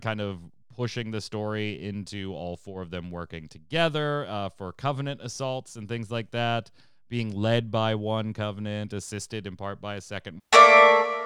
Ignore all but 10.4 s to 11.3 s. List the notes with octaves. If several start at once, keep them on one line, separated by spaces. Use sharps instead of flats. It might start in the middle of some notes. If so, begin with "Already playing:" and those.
A3 A#3 D5 E5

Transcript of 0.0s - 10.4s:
kind of pushing the story into all four of them working together uh, for covenant assaults and things like that. Being led by one covenant, assisted in part by a second